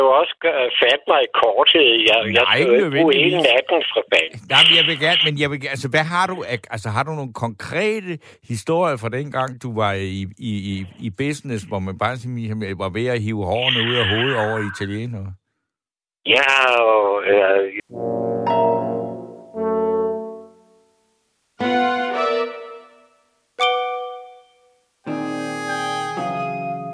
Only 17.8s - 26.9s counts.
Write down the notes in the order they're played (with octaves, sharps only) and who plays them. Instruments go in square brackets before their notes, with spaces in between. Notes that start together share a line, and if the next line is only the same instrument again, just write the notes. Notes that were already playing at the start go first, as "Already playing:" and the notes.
[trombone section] A#1 F#2 A#2
[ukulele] E5 A#5
[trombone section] F#2 A3
[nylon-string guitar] B3 [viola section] F4 F#5
[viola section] A#4 D5 E5
[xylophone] B4 F#5 D6 D7 G7
[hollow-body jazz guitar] A#2 D#3 C4 [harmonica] G#4 [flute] D5 [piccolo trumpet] G5
[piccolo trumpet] G5
[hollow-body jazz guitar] C#3 E3 F#3 [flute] F5 [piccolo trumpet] D#6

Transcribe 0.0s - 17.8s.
jo også fatte mig i korthed. Jeg, jeg Nej, skal jo ikke bruge hele natten fra banen. nej, men jeg vil gerne, men jeg vil, gerne- altså, hvad har du, altså, har du nogle konkrete historier fra dengang, du var i, i, i, i business, hvor man bare simpelthen var ved at hive hårene ud af hovedet over italienere? Jeg har, øh,